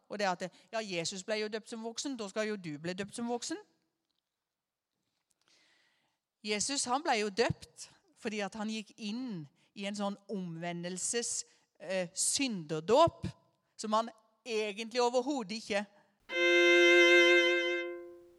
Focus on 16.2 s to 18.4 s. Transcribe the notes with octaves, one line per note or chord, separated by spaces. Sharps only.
F4 C5